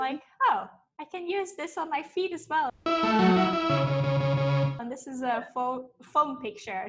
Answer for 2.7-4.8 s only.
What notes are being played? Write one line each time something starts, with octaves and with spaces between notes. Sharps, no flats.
E4
A3
F#3
E4
E4
C#3
C#3
C#3
C#3
C#3